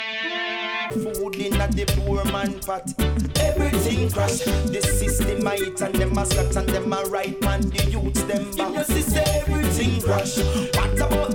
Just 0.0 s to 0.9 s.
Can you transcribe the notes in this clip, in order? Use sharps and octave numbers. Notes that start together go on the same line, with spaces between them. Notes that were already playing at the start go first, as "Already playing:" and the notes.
Already playing: A3
E4
F4